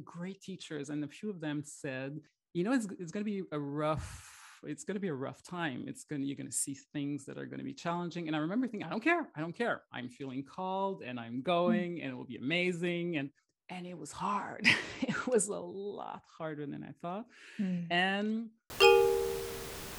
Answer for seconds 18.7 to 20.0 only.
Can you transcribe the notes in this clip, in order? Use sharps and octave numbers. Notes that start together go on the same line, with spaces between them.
G4 A#4 G#5 D#7